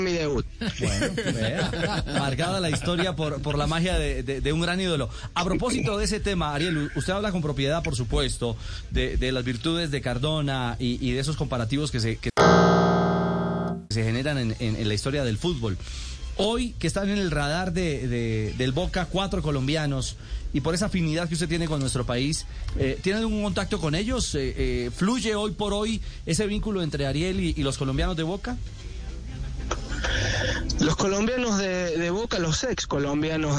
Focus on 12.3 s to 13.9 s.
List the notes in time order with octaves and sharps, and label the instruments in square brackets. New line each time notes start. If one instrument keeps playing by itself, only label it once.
[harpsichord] A#1 D#2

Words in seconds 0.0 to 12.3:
mi debut. Bueno, marcada la historia por, por la magia de, un gran ídolo. A propósito de ese tema, Ariel, usted habla con propiedad, por supuesto, de, las virtudes de Cardona y, de esos comparativos que se, que